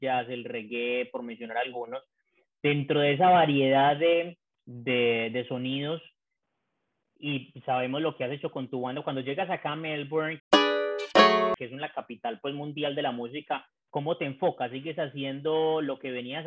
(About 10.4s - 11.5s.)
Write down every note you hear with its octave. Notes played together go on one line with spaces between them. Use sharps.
D4 G#4 B4 D5
F#3 A3 D4 G#4 C#5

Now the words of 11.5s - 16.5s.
que es una capital pues, mundial de la música, ¿cómo te enfocas? ¿Sigues haciendo lo que venías